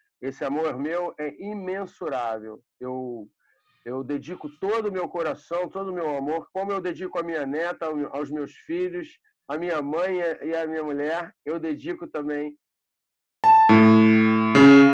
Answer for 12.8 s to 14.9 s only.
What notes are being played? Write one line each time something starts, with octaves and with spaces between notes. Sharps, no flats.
A5
A2
C#3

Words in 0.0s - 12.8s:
Esse amor meu é imensurável. Eu eu dedico todo o meu coração, todo o meu amor, como eu dedico a minha neta, aos meus filhos, a minha mãe e a minha mulher, eu dedico também